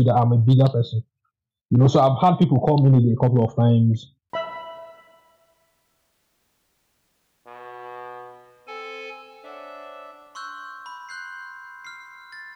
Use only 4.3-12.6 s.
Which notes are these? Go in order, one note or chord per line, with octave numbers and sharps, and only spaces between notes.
E5 B5
B2
C4 A4 G#5
D4 C5 C#5 E5 F#5
C6 C#6 E6 F#6 G6
B5
C6 F#6 G6 C7
F6 C7
A6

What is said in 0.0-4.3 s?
that I'm a bigger person. You know, so I've had people call me a couple of times.